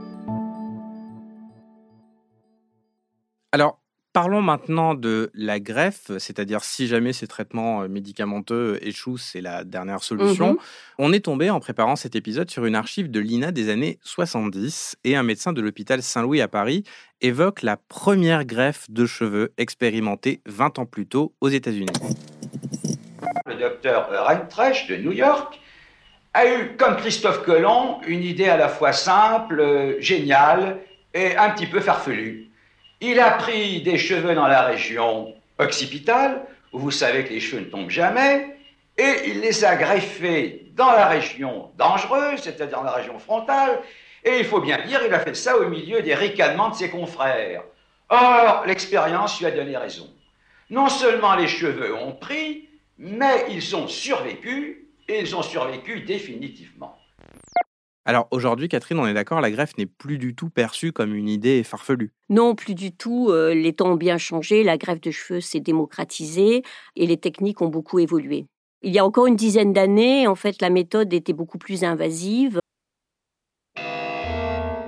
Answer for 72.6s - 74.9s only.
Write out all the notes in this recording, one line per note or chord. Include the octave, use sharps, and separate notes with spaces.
C3 E3 G#3 D#5 F5
E2 A3 A#3